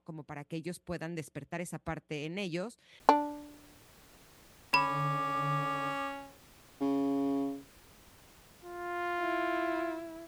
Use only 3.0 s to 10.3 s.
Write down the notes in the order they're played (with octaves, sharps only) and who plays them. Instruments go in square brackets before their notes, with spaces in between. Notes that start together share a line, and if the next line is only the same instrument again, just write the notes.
[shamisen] D4
[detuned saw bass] D3 [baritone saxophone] C#4 [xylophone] B5 [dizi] D6
[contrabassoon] C#3
[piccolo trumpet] F4
[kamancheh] E4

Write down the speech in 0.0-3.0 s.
Como para que ellos puedan despertar esa parte en ellos